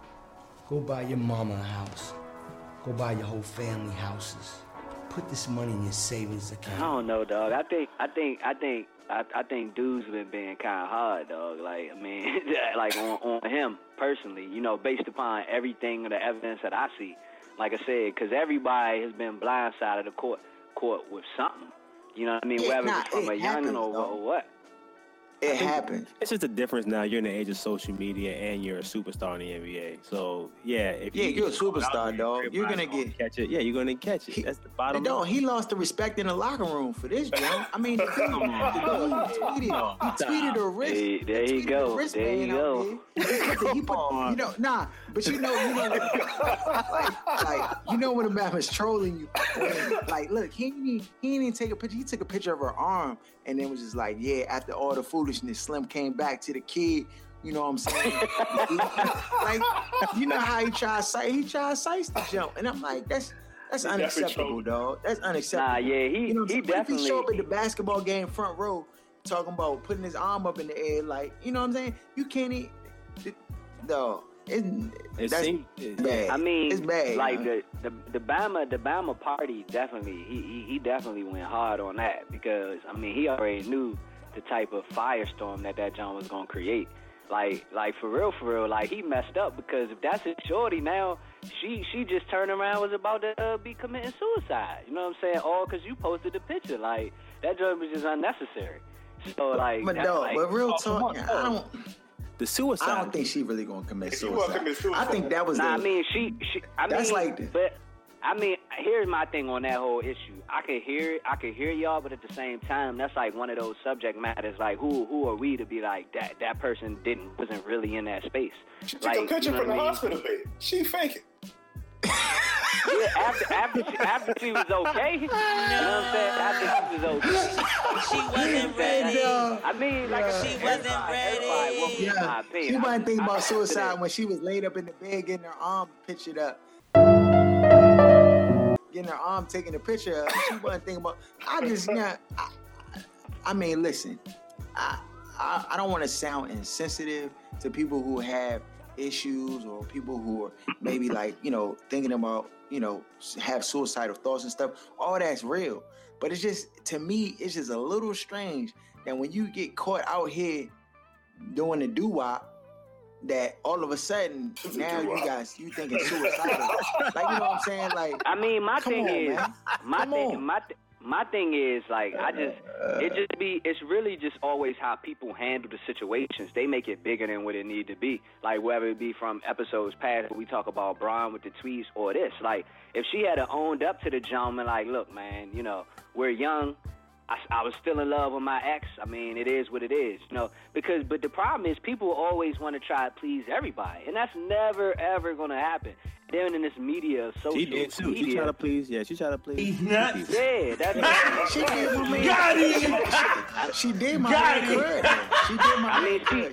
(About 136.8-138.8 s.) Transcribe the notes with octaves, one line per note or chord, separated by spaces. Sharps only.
G2 D3 F3 E5
F5
D#5
G2 D3 F3 E5
D5
D#5
B2 F#3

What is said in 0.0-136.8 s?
Go buy your mama a house. Go buy your whole family houses. Put this money in your savings account. I don't know, dog. I think, I think, I think, I, I think dudes been being kind of hard, dog. Like, I mean, like on, on him personally, you know, based upon everything, the evidence that I see. Like I said, because everybody has been blindsided to court, court with something. You know what I mean? Whether it's from it a youngin' or, or what. It happened. It's just a difference now. You're in the age of social media and you're a superstar in the NBA. So yeah, if Yeah, you, you're a if you go out superstar, there, dog. You're gonna get- catch it. Yeah, you're gonna catch it. He- That's the bottom. No, line. he lost the respect in the locker room for this, Joe. I mean, the dude, the dude he tweeted, he tweeted a wrist. There- there you go. a wrist There you go. there. He put, you know, nah, but you know, you know, like, like you know when a man is trolling you, like, look, he didn't, even- he didn't take a picture. He took a picture of her arm, and then was just like, yeah. After all the foolishness, Slim came back to the kid. You know what I'm saying? like, you know how he tries, he tries size to jump, and I'm like, that's. That's He unacceptable, dog. That's unacceptable. Nah, yeah, he- you know he I'm if he show up at the basketball game front row talking about putting his arm up in the air, like you know what I'm saying? You can't eat. No, it, It that's seems- bad. I mean, it's bad. Like man. the, the the Bama the Bama party definitely he, he he definitely went hard on that because I mean he already knew the type of firestorm that that John was gonna create. Like like for real for real like he messed up because if that's his shorty now she she just turned around was about to uh, be committing suicide. You know what I'm saying? All because you posted the picture like that joint was just unnecessary. So like but that's dog, like, but real oh, talk, on, I don't. The suicide. I don't think she really gonna commit If you wanna suicide. commit suicide. I think that was Nah, I mean, she, she I That's mean, like the- but I mean, here's my thing on that whole issue. I could hear, I could hear y'all, but at the same time, that's like one of those subject matters. Like, who, who are we to be like that? That person didn't, wasn't really in that space. She took like, a picture you know from the I mean? hospital bed. She faking. Yeah, after, after, she, after she was okay. You know what I'm saying? After she was okay. She wasn't ready. Yeah. I mean, like Yeah. She wasn't everybody- ready. everybody wants Yeah, opinion. she might think thinking I- I- about suicide when she was laid up in the bed, getting her arm pictured up,